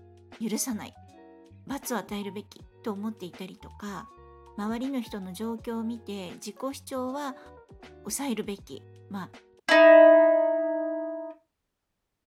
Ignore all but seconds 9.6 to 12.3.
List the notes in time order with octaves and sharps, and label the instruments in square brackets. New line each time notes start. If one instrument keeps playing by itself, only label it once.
[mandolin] D#4 E4